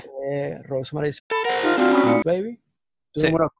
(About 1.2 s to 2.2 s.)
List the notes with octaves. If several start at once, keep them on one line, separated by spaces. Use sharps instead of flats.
A4 B5
A#4 C5 F#5
D#4 F4 G4
C4 D4 F4 F#4 D5
C#4 B5 D#6 B6
A#2 A3 D#4 C#7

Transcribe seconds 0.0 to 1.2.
fue Rosemary's